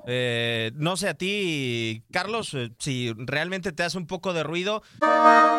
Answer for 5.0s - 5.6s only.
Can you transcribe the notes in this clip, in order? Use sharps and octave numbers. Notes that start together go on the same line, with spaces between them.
A#3 D#4 D5
D#5